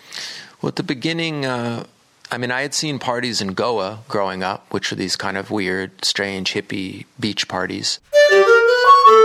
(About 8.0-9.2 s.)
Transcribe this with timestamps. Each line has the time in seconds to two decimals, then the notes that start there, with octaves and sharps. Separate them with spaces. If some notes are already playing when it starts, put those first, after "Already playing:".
8.13 D5
8.30 G4
8.46 A#4
8.67 B4
8.86 C#6
9.06 A4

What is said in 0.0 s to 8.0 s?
Well, at the beginning, uh, I mean, I had seen parties in Goa growing up, which are these kind of weird, strange, hippie beach parties.